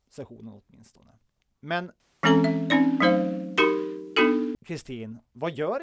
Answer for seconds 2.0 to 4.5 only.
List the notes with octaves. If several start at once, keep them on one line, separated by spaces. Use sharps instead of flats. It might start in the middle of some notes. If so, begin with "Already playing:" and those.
E3 G#3 C4 C#4 A4 A#5
E5
C4 C#4 D#4 D5
F#3 A3 D#4 C5 F5
D#4 F#4 G4 A#4 B5 C6
B3 D4 D#4 F#4 A4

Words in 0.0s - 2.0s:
sessionen åtminstone. Men